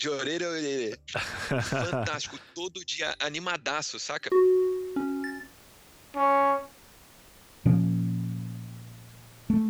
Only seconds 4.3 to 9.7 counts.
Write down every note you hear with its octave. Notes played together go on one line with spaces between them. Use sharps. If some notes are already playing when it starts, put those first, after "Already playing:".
F#4
C#4
A6
C#4
A#2 F3 C#4
A3